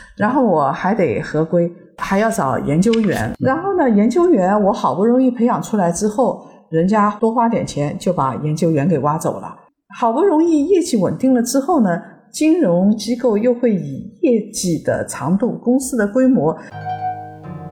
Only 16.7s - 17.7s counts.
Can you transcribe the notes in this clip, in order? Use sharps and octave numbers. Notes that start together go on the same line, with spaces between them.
G#2 D#3 G5
F#5
G5
F#5
F#2 D3 F3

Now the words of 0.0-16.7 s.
然后我还得合规，还要找研究员。然后呢，研究员我好不容易培养出来之后。人家多花点钱就把研究员给挖走了，好不容易业绩稳定了之后呢，金融机构又会以业绩的长度、公司的规模